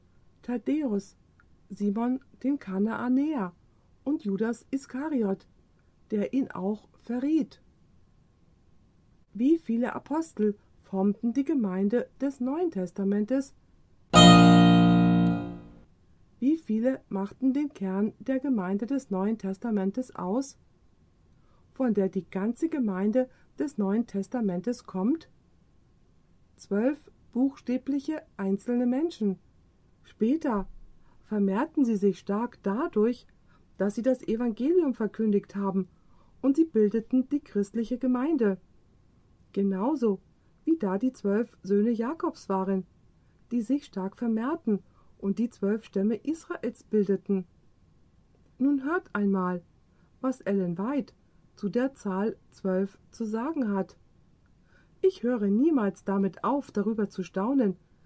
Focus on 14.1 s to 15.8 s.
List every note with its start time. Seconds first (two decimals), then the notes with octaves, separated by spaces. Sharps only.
14.14 A#1 D#5 C6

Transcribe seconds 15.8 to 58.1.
Wie viele machten den Kern der Gemeinde des Neuen Testamentes aus, von der die ganze Gemeinde des Neuen Testamentes kommt? Zwölf buchstäbliche einzelne Menschen. Später vermehrten sie sich stark dadurch, dass sie das Evangelium verkündigt haben, und sie bildeten die christliche Gemeinde. Genauso wie da die zwölf Söhne Jakobs waren, die sich stark vermehrten und die zwölf Stämme Israels bildeten. Nun hört einmal, was Ellen White zu der Zahl zwölf zu sagen hat. Ich höre niemals damit auf, darüber zu staunen,